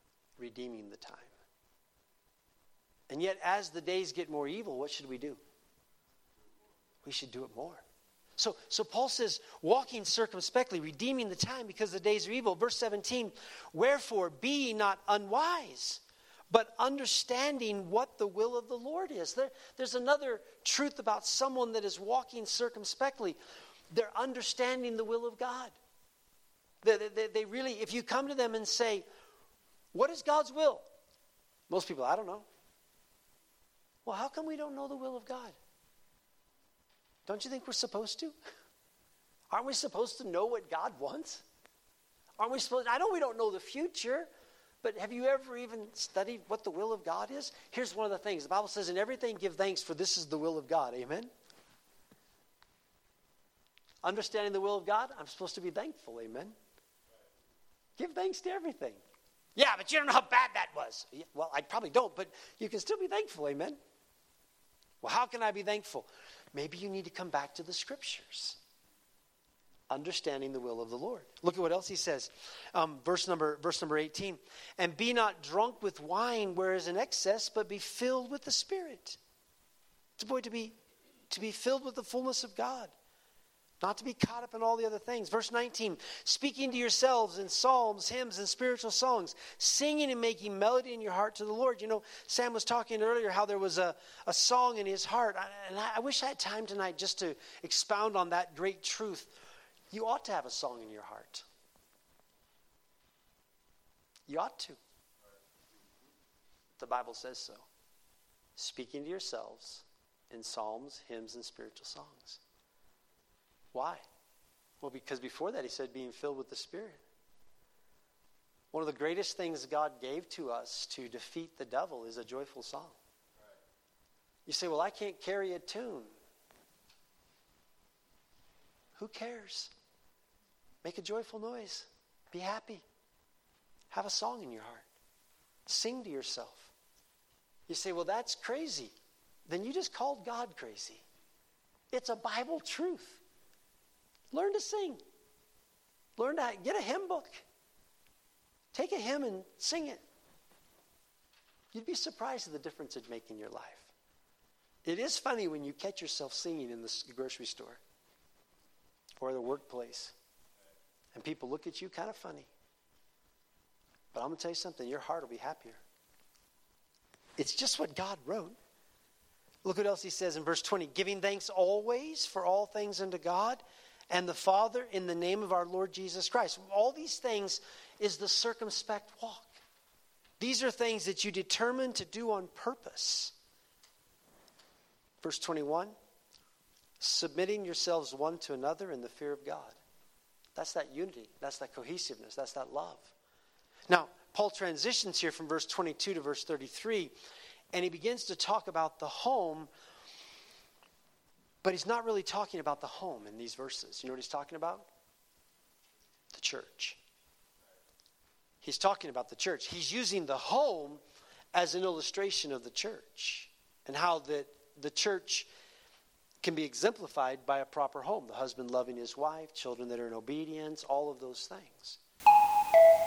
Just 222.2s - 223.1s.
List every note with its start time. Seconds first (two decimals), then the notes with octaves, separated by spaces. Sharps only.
222.26 G#5
222.74 E5